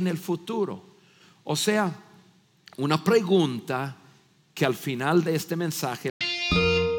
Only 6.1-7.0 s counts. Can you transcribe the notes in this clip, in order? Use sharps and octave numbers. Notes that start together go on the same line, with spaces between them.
F4
F2 A#4 D#6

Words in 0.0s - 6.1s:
en el futuro. O sea, una pregunta que al final de este mensaje